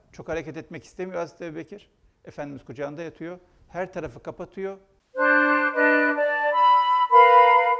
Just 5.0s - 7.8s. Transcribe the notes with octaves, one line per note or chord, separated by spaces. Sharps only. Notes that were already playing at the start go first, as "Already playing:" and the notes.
D4 C5 F#6
D4 B4 D#5 F#6
D5 A5
B5 E6
A#4 B4 F5 B5